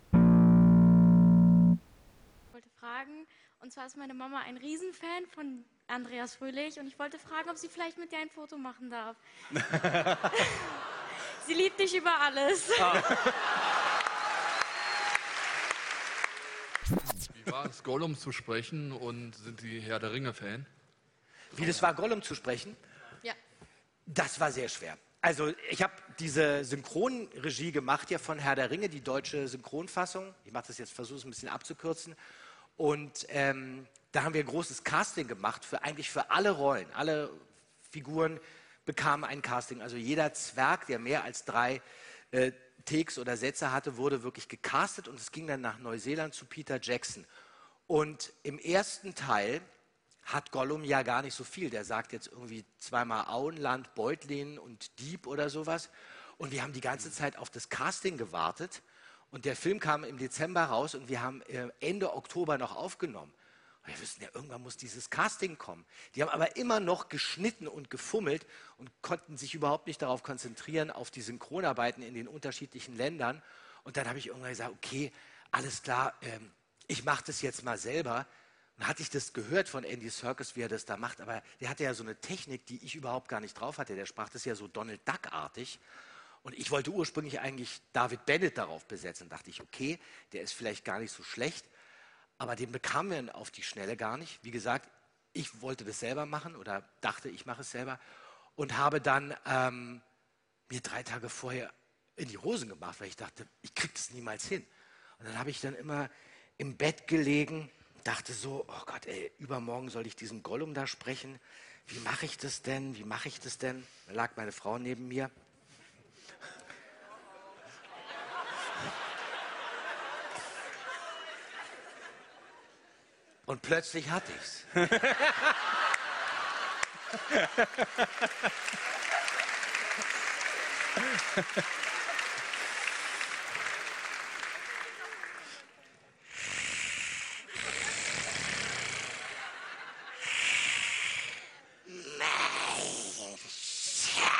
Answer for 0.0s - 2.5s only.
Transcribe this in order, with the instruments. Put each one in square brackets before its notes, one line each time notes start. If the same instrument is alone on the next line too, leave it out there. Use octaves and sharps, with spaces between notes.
[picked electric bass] F3 A#3